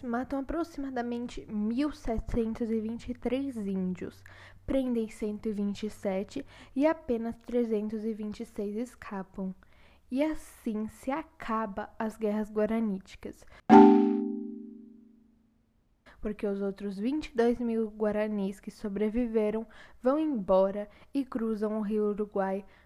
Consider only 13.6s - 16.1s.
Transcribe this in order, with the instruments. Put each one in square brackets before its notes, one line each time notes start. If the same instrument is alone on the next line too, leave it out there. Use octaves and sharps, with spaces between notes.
[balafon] A3 B3 D4 G4 G5 A5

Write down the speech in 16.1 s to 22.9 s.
porque os outros 22 mil guaranis que sobreviveram vão embora e cruzam o rio Uruguai,